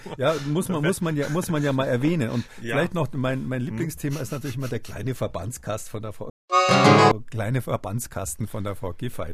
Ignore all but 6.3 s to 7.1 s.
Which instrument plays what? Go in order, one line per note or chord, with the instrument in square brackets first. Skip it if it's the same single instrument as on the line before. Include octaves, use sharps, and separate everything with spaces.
[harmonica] F#4 C#5 D#6
[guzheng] C3 G3 C#4
A2 D3 G#3
[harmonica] F#4 G#4 B4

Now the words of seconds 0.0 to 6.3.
ja, muss man, muss man ja, muss man ja mal erwähnen. Und ja. vielleicht noch mein, mein Lieblingsthema ist natürlich immer der kleine Verbandskasten von der